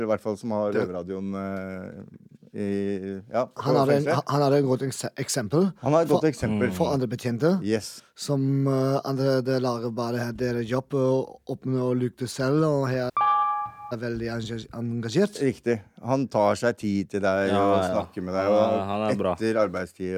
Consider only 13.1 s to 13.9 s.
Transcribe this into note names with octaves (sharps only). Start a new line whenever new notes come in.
G#5 D6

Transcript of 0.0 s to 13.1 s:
Eller i hvert fall som har røverradioen øh, i ja, Han har en, han har et godt eksempel Han har et godt for, eksempel. for andre betjenter. Yes. Som uh, andre det lager bare deres jobb og åpner og lukter selv, og her